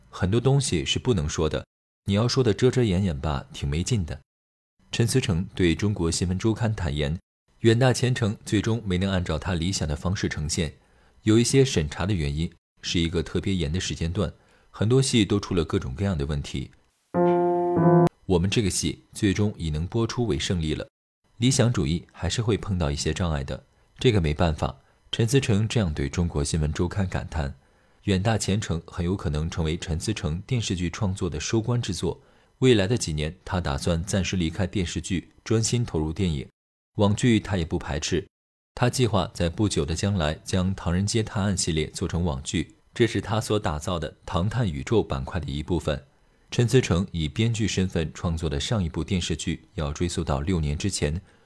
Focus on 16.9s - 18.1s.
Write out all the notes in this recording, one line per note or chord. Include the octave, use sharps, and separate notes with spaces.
F3
E3
F3